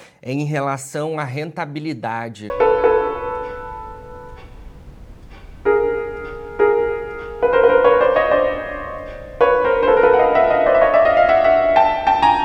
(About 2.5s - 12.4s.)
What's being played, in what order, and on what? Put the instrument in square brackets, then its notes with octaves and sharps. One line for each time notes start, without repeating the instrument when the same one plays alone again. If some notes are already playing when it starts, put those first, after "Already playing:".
Already playing: [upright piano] B4 C#5
A4 B4
A4 B4
G#4 A#4
G#4 A#4
B4
A#4 C5
B4
A#4 C5
B4 C#5
C5 D5
C#5 D#5
C5 D5
B4 C#5
A#4 C5
C5
A4 B4
A#4
A4 B4
F#5
D#5 F5
E5 F#5
D#5 F5
C5 D5
E5
C#5 D#5
D5 E5
D#5 F5
D#5 F5
E5 F#5
E5 F#5
G5 A5
G5 A5
G#5 A#5